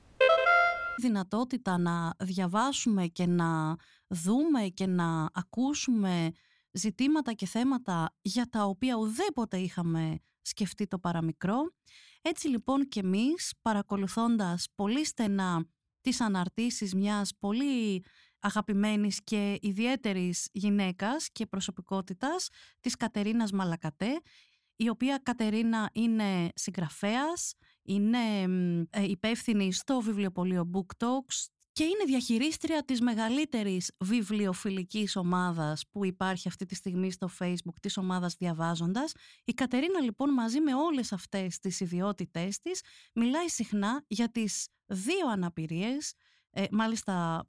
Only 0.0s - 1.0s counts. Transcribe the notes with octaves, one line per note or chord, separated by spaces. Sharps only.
C5
E5
C5
F5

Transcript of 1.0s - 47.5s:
δυνατότητα να διαβάσουμε και να δούμε και να ακούσουμε ζητήματα και θέματα για τα οποία ουδέποτε είχαμε σκεφτεί το παραμικρό. Έτσι λοιπόν και εμείς παρακολουθώντας πολύ στενά τις αναρτήσεις μιας πολύ αγαπημένης και ιδιαίτερης γυναίκας και προσωπικότητας της Κατερίνας Μαλακατέ η οποία Κατερίνα είναι συγγραφέας, είναι ε, υπεύθυνη στο βιβλιοπωλείο Book Talks και είναι διαχειρίστρια της μεγαλύτερης βιβλιοφιλικής ομάδας που υπάρχει αυτή τη στιγμή στο Facebook της ομάδας Διαβάζοντας. Η Κατερίνα λοιπόν μαζί με όλες αυτές τις ιδιότητές της μιλάει συχνά για τις δύο αναπηρίες ε, μάλιστα